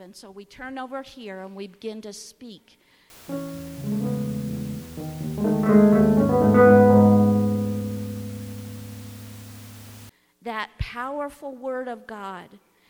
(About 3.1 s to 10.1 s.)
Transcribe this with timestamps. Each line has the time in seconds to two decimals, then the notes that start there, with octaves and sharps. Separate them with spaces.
3.28 E3 C#4
3.54 E2
3.77 C#3
3.84 G#3
3.92 A3
4.00 C#3 B3
4.25 E2
4.49 E2
4.73 D#2
4.97 D#3
5.21 D#2
5.38 G#3
5.44 D#3 A3
5.63 A3
5.69 D#2 G#3
5.92 D#2 A3
6.17 G#2 C#4
6.29 B3
6.41 G#2 A3
6.54 B3
6.66 G#2
6.90 G#2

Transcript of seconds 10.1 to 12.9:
that powerful word of God